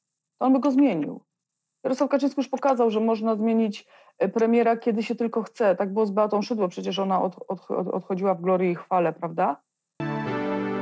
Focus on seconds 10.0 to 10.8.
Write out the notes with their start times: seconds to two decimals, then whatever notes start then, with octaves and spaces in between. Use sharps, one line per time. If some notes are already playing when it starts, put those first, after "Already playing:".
Already playing: D3 A3 E4 A5
10.25 B2 G3 D4 A4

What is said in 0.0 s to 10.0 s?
to on by go zmienił. Jarosław Kaczyński już pokazał, że można zmienić premiera, kiedy się tylko chce. Tak było z Beatą Szydło, przecież ona od, od, odchodziła w glorii i chwale, prawda?